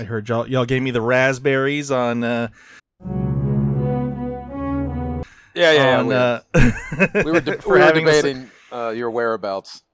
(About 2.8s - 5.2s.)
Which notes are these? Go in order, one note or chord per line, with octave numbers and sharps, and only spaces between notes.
C#2 B2 F#3
G#3
B3
B3
D#2 C#3 C#4
B3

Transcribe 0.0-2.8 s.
I heard y'all, y'all gave me the raspberries on uh,